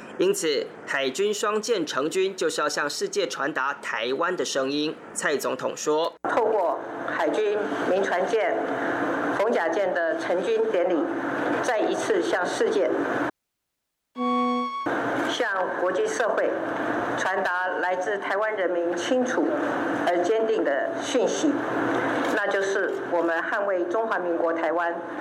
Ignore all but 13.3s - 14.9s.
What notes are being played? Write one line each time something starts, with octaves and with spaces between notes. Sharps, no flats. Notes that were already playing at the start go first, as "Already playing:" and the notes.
B3 C#6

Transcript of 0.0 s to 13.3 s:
因此，海军双舰成军就是要向世界传达台湾的声音。蔡总统说：“透过海军民船舰红甲舰的成军典礼，再一次向世界、